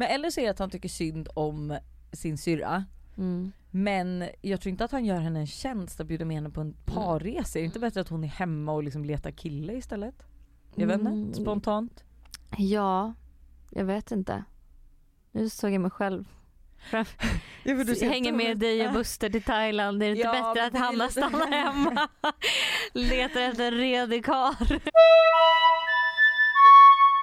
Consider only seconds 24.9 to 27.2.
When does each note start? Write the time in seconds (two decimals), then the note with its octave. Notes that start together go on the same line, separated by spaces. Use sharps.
24.95 E5
25.33 B5
25.87 A6
26.55 C#6